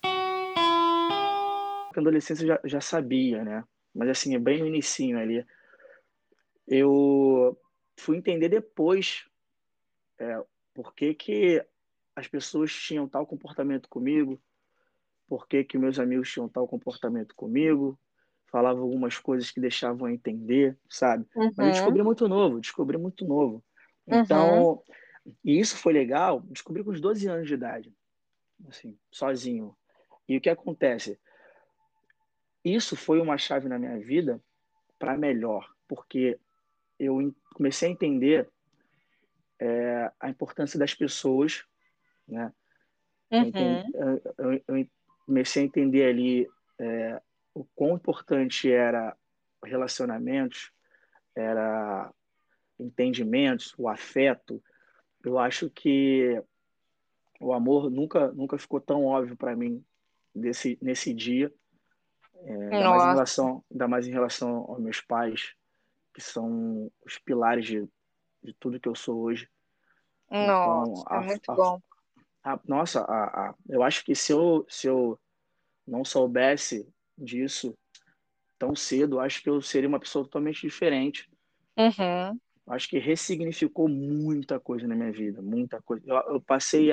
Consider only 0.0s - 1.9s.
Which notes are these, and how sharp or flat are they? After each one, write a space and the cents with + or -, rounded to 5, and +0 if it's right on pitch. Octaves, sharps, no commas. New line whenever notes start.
F#4 +25
E4 +40
G4 +45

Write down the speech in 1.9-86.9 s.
que adolescência eu já, já sabia, né? mas assim, é bem no inicinho ali. Eu fui entender depois é, por que, que as pessoas tinham tal comportamento comigo, por que, que meus amigos tinham tal comportamento comigo, falava algumas coisas que deixavam a entender, sabe? Uhum. Mas eu descobri muito novo, descobri muito novo. Então, uhum. e isso foi legal, descobri com os 12 anos de idade, assim, sozinho. E o que acontece? isso foi uma chave na minha vida para melhor, porque eu comecei a entender é, a importância das pessoas, né? Uhum. Eu, eu, eu, comecei a entender ali é, o quão importante era relacionamentos, era entendimentos, o afeto. Eu acho que o amor nunca nunca ficou tão óbvio para mim nesse nesse dia É, ainda, mais em relação, ainda mais em relação aos meus pais, que são os pilares de, de tudo que eu sou hoje. Nossa, então, é a, muito a, bom. A, nossa, eu acho que se eu, se eu não soubesse disso tão cedo, acho que eu seria uma pessoa totalmente diferente. Uhum. Acho que ressignificou muita coisa na minha vida, muita coisa. Eu, eu passei